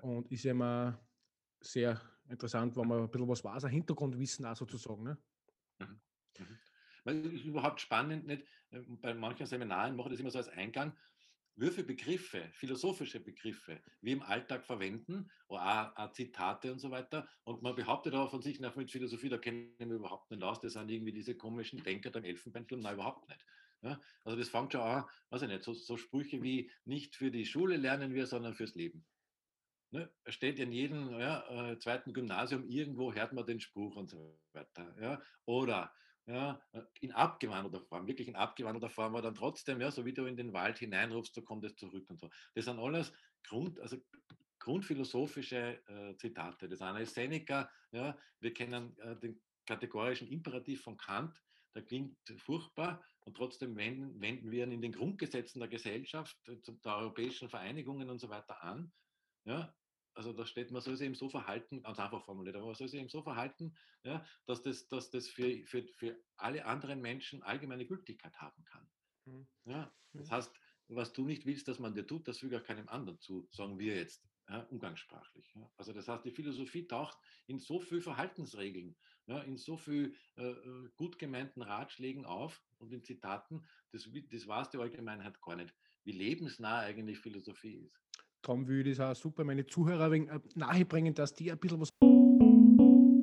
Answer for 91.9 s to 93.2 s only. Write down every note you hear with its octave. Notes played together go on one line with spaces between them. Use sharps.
B3 C#4
A3 B3
B3 C#4